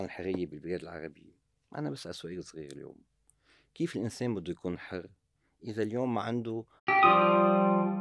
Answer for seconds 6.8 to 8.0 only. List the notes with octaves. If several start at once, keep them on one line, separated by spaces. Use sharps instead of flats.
G4
F3 G3 F4 D#6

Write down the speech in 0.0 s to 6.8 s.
الحرية بالبلاد العربية. أنا بسأل سؤال صغير اليوم. كيف الإنسان بده يكون حر إذا اليوم ما عنده